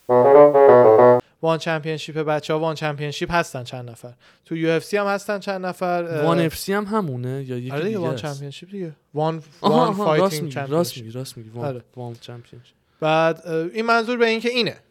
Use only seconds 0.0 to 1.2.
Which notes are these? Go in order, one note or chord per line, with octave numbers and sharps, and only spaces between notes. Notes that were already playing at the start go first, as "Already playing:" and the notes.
B2
C#3
D3
C#3
B2
A2
B2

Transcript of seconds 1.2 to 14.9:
ONE Championship بچه ها ONE Championship هستن چند نفر. تو UFC هم هستن چند نفر. ONE FC هم همونه یا یکی آره دیگه ONE؟ Championship دیگه. ONE ONE Fighting راست میگی راست میگی ONE آره. ONE Championship بعد این منظور به این که اینه.